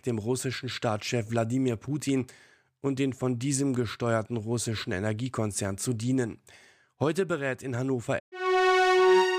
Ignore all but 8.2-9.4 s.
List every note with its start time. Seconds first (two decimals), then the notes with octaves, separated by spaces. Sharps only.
8.32 F#4
8.94 A#5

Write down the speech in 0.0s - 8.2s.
dem russischen Staatschef Wladimir Putin und den von diesem gesteuerten russischen Energiekonzern zu dienen. Heute berät in Hannover